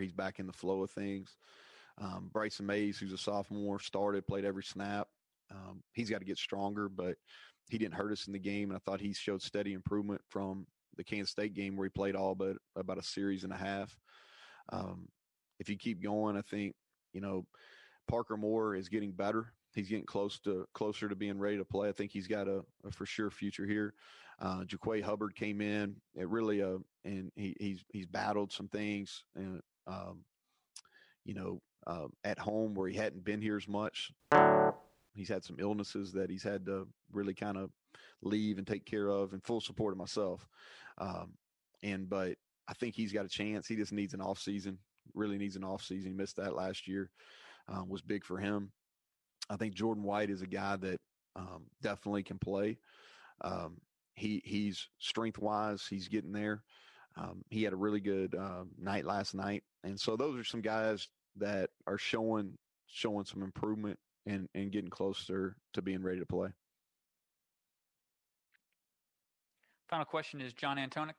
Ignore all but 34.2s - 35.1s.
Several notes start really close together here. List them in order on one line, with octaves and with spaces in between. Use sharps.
D3 F#3 A2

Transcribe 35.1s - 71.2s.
He's had some illnesses that he's had to really kind of leave and take care of, and full support of myself. Um, and but I think he's got a chance. He just needs an off season. Really needs an off season. He missed that last year. Um, was big for him. I think Jordan White is a guy that um, definitely can play. Um, he he's strength wise, he's getting there. Um, he had a really good uh, night last night, and so those are some guys that are showing showing some improvement and and getting closer to being ready to play. Final question is John Antonik.